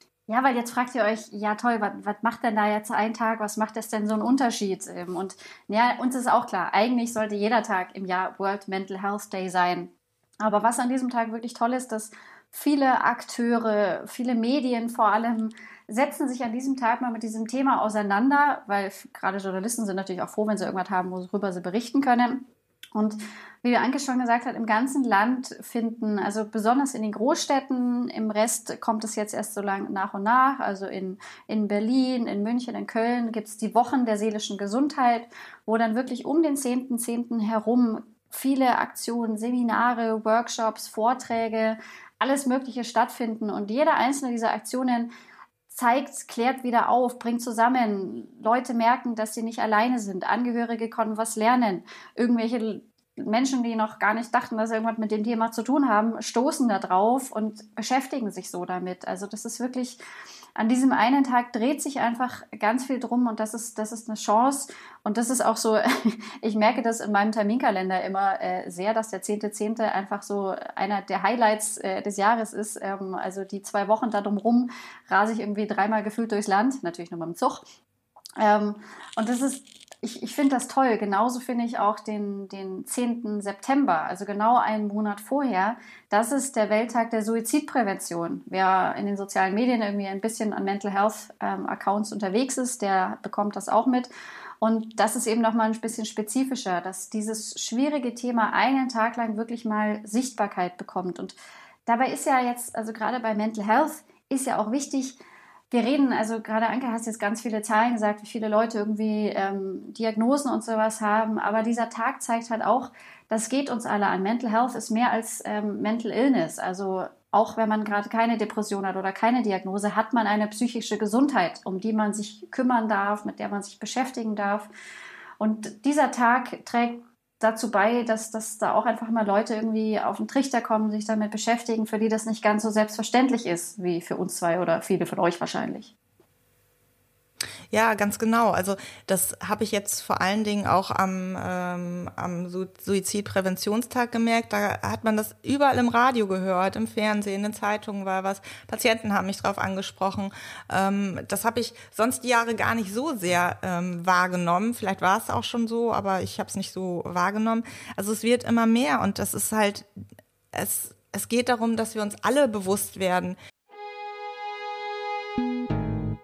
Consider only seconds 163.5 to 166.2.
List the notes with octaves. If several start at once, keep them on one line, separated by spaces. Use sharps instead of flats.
G#4 B4
B3
G#1 A2 D#3